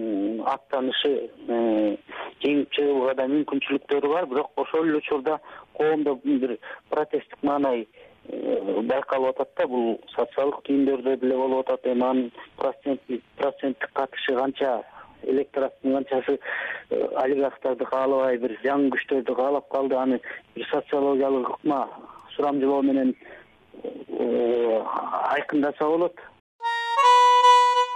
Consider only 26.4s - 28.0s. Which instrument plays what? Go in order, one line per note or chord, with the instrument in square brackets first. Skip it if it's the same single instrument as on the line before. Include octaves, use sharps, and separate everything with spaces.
[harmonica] A#4
C#5
B4
B4
B4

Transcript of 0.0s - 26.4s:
аттанышы э, жеңип чыгууга да мүмкүнчүлүктөрү бар. Бирок ошол эле учурда коомдо бир протесттик маанай байкалып атат да бул социалдык түйүндөрдө деле болуп атат. Эми анын проценттик катышы канча электораттын канчасы э, олигархтарды каалабай бир жаңы күчтөрдү каалап калды. Аны бир социологиялык ыкма сурамжылоо менен э, айкындаса болот.